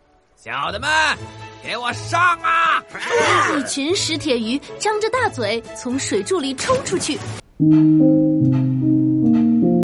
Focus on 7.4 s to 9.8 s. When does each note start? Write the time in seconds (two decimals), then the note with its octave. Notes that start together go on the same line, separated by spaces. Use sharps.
7.60 D#3
8.00 C4
8.40 C3
8.81 D#4
9.22 A#3
9.62 F3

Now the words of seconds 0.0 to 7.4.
小的们。给我上啊！一群石铁鱼张着大嘴从水柱里冲出去，